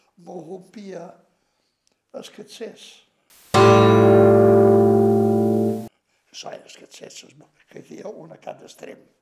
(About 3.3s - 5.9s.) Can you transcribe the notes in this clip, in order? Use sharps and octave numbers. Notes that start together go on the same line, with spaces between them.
A2 G3 F4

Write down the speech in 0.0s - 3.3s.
rompia els catsers,